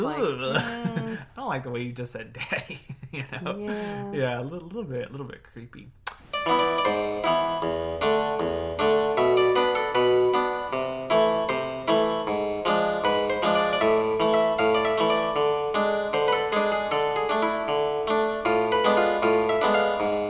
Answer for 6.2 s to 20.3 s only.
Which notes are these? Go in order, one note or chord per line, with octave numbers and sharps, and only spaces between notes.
D5
E3 B3 E4
D5
D5
G#2 C5
E3 B3 E4
E2
D3 A3 D4
E2
D3 A3 D4
B2 E5
D5
B3 D4 B4
A4
B2 B4
B3 D4
C3
E3 A3 E4
C3 C5
E3 A3 E4
G#2
F3 G#3 D4
G#2 B4
C5
F3 G#3 D4
D5
D5
A2 E5
E3 A3
E5
A2 F5
D5
E5
E3 A3
D5
D3
G#3 D4
D3 C5
B4
A4
G#3 D4 G#4
G#4
D3 A4
G#4
A3 D4
E4
D3
A3 D4
A2 F4
B4
G#3 B3 D4
F4
A2 F4
E5
G#3 B3 D4
F5
G#2